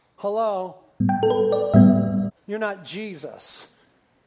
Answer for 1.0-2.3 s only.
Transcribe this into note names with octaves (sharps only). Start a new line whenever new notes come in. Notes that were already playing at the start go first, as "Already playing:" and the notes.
Already playing: A2 G3 B3
G5
A4
B4
D5
A2 G3 B3 E5